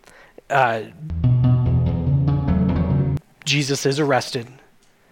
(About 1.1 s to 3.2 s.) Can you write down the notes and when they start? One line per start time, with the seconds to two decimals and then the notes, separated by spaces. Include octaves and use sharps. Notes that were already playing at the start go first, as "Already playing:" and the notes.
Already playing: E2
1.23 B2
1.43 B2
1.65 E2
1.86 E2
2.06 C#3
2.27 C#3
2.48 E2 F#3 A3
2.68 E2
2.75 D#3 F#3
2.90 C#3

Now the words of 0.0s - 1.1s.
Uh,